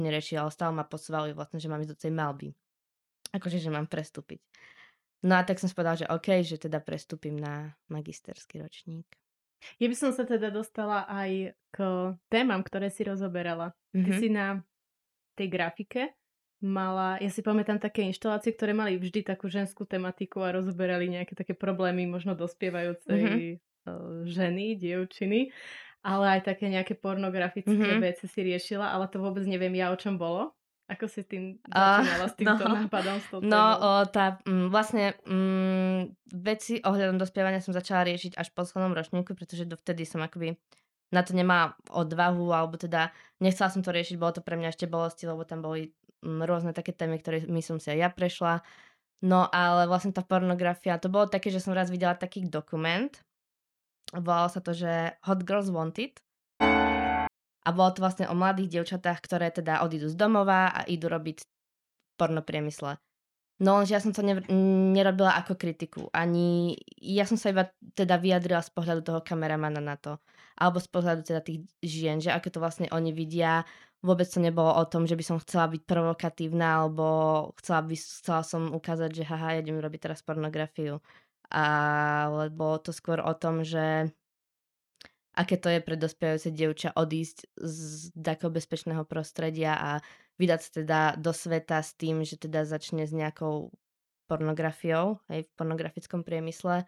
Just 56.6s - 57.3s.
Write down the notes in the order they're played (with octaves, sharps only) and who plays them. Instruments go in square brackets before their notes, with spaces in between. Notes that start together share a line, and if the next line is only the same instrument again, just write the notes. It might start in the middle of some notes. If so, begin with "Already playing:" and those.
Already playing: [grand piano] D#2 D#3 A3 C#4 F#5 A5